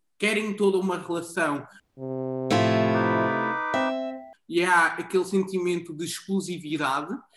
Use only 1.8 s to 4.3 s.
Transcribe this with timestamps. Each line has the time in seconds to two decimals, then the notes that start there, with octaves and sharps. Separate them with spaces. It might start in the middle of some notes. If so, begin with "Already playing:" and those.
1.99 C3
2.50 A2 F3 A3 E4 F4
2.94 D#4 B4 D6
3.74 C4 E5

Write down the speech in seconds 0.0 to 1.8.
querem toda uma relação